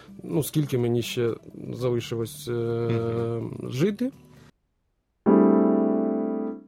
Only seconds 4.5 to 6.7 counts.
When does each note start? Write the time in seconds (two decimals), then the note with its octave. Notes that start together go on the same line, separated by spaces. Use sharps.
5.26 G3 A3 C4 D4 E4 G#4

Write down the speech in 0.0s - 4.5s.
ну скільки мені ще залишилось е- жити.